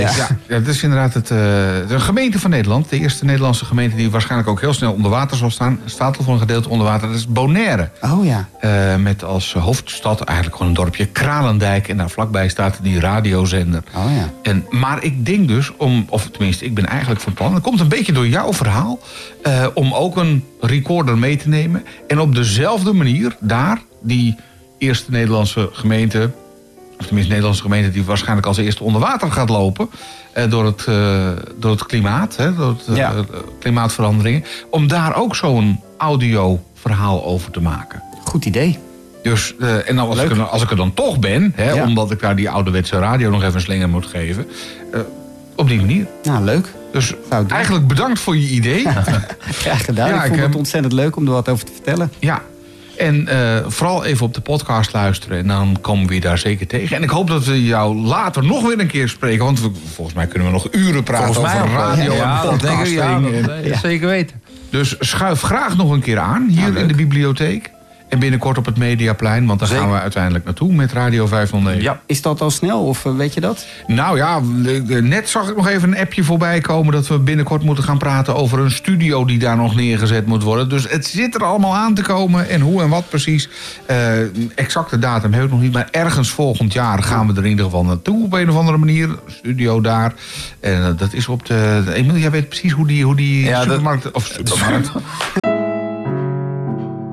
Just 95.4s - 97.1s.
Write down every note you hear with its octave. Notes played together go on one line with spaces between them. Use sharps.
A2 G#3 E5
C#3 F#3
A2 F#3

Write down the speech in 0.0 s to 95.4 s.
is- Ja, ja, dat is inderdaad het, eh, de gemeente van Nederland. De eerste Nederlandse gemeente die waarschijnlijk ook heel snel onder water zal staan. Staat al voor een gedeelte onder water. Dat is Bonaire. Oh ja. Eh, met als hoofdstad eigenlijk gewoon een dorpje Kralendijk. En daar vlakbij staat die radiozender. Oh ja. En, maar ik denk dus, om, of tenminste, ik ben eigenlijk van plan... dat komt een beetje door jouw verhaal... eh, om ook een recorder mee te nemen. En op dezelfde manier daar, die eerste Nederlandse gemeente... of tenminste Nederlandse gemeente... die waarschijnlijk als eerste onder water gaat lopen... eh, door, het, eh, door het klimaat, hè, door het, eh, Ja. klimaatveranderingen... om daar ook zo'n audioverhaal over te maken. Goed idee. Dus, eh, en als, ik er, als ik er dan toch ben, hè, Ja. omdat ik daar die ouderwetse radio nog even een slinger moet geven, eh, op die manier. Nou, leuk. Dus eigenlijk bedankt voor je idee. Graag gedaan. Ja, ik ik vond het ontzettend leuk om er wat over te vertellen. ja. En eh, vooral even op de podcast luisteren en dan komen we je daar zeker tegen. En ik hoop dat we jou later nog weer een keer spreken, want we- volgens mij kunnen we nog uren praten Volgens over radio Ja, en dat denk ik, ja, podcasting. dat- dat zeker weten. Dus schuif graag nog een keer aan hier in de bibliotheek. En binnenkort op het Mediaplein, want daar gaan we uiteindelijk naartoe met Radio 509. Ja. Is dat al snel of eh, weet je dat? Nou ja, net zag ik nog even een appje voorbij komen... dat we binnenkort moeten gaan praten over een studio die daar nog neergezet moet worden. Dus het zit er allemaal aan te komen. En hoe en wat precies. Eh, exacte datum heb ik nog niet. Maar ergens volgend jaar gaan we er in ieder geval naartoe op een of andere manier. Studio daar. En eh, dat is op de... Emiel, jij weet precies hoe die, hoe die Ja, dat- supermarkt... Of supermarkt.